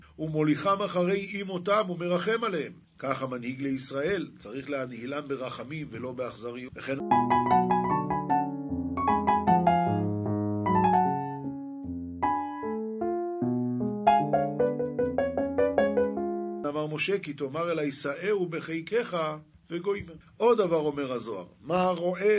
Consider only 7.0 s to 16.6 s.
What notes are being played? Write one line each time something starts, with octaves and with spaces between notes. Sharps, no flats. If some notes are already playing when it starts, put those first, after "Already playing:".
Already playing: G#3 F4
B2 G#5 B5
G#5 B5
B5
F#3 F#5 A5
G#5 B5
B5
D3 A5 C#6
G#5 B5
C#4 F#5 A5
F2
C#6
G#3 G#5 B5
G#5 B5
F3 F#5 A5
F5 G#5
G#2
G#2
F#3 B5
A5
G#5
F#5 A5
C#3
C#4
F2
D4 G#5 B5
A3
F4
B2
G#3
F5 G#5
D3
C#5 F5
B3 B4 D5
B4
F2 B4
C#5
C#4 C#5
B4 D5
G#3 C#5
B4
F4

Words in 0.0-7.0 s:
ומוליכם אחרי אמותם ומרחם עליהם. כך המנהיג לישראל, צריך להנהילם ברחמים ולא באכזריות. וכן